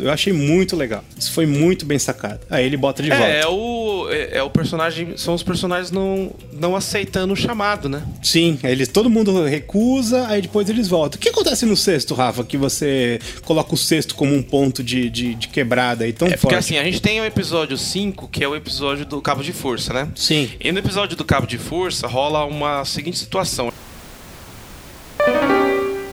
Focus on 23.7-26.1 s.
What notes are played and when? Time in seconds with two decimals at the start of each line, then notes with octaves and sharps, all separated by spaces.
25.20 D5
25.27 B3
25.35 D#4
25.42 C#4
25.50 G4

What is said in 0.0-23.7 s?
Eu achei muito legal. Isso foi muito bem sacado. Aí ele bota de volta. É, é o, é, é o personagem. São os personagens não, não aceitando o chamado, né? Sim, eles, todo mundo recusa, aí depois eles voltam. O que acontece no sexto, Rafa, que você coloca o sexto como um ponto de, de, de quebrada aí tão É forte? porque assim, a gente tem o episódio 5, que é o episódio do Cabo de Força, né? Sim. E no episódio do Cabo de Força rola uma seguinte situação.